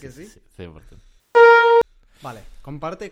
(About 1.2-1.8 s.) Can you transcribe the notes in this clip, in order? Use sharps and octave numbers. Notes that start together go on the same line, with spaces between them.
A#4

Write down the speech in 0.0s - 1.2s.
sí, que sí, sí? sí, 100%.